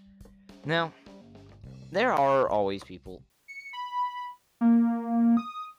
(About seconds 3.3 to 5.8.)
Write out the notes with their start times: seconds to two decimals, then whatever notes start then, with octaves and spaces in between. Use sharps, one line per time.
3.48 C#7
3.73 B5
4.61 A#3
5.37 D#6